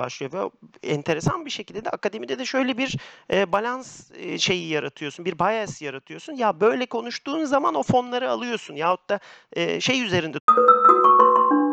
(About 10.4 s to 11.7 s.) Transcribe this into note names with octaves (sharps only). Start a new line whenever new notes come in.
D#6
B4
E6
E6
F#4 D#6
C#6
B4 C6
C6
D4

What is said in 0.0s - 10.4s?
başlıyor ve enteresan bir şekilde de akademide de şöyle bir e, balans e, şeyi yaratıyorsun, bir bias yaratıyorsun. Ya böyle konuştuğun zaman o fonları alıyorsun yahut da e, şey üzerinde